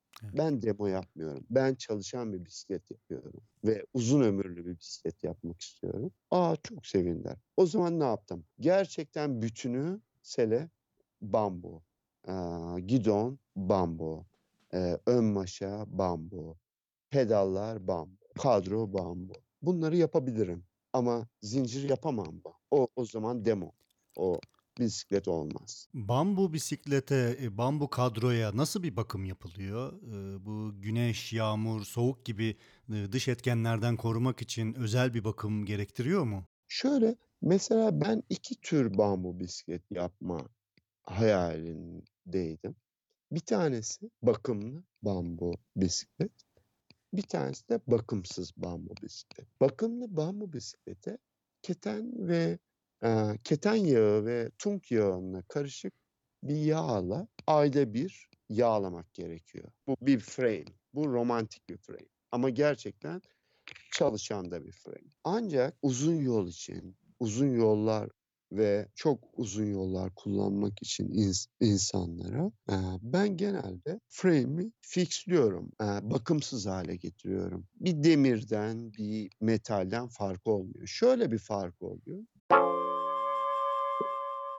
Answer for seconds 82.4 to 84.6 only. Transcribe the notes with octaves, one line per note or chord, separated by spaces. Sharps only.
F3 C#4 A4 C#5 C6 D6